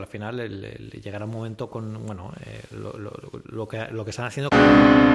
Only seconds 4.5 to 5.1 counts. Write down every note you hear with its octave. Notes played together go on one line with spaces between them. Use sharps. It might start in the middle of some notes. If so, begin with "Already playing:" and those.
C#2 B2 G#3 C4 D4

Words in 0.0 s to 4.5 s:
Al final el, llegará un momento con, bueno, eh, lo, que, lo que están haciendo